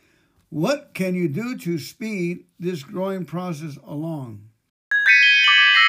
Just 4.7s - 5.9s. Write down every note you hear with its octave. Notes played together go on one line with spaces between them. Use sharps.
G#6
G6 A6 B6 C#7 D#7
G7
D6 F#7
E6 A#6 C7